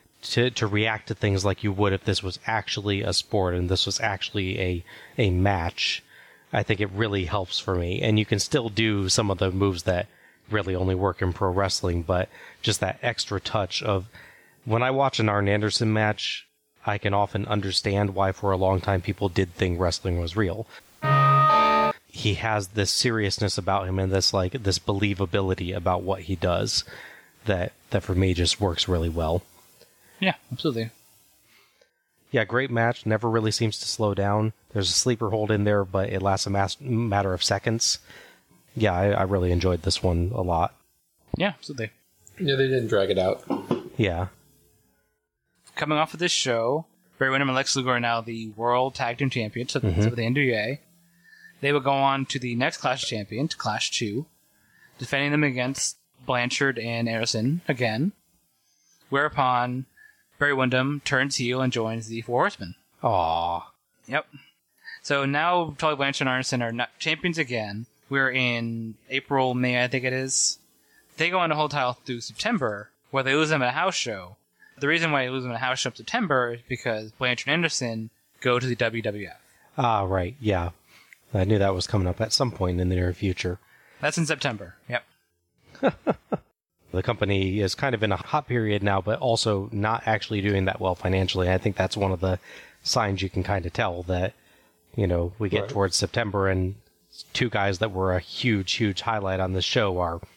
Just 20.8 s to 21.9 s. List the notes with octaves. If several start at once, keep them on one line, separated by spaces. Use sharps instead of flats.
C#3 D#4 D#5
A3 D5 A5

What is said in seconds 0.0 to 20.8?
to to react to things like you would if this was actually a sport and this was actually a a match. I think it really helps for me. And you can still do some of the moves that really only work in pro wrestling, but just that extra touch of when I watch an Arn Anderson match, I can often understand why for a long time people did think wrestling was real.